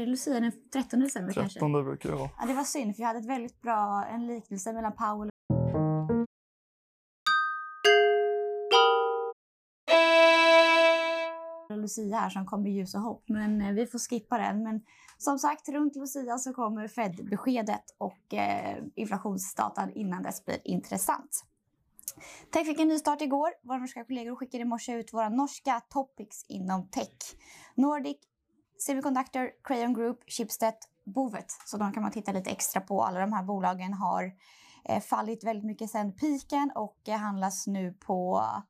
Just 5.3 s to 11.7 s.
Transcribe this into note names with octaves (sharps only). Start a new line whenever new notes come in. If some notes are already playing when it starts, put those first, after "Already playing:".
E1
D#3
A#3
D#6 G6
G#4 F5 G6 G#6 C7 F#7
G4 A#4 G5 B5 D#6 F6
E4 E5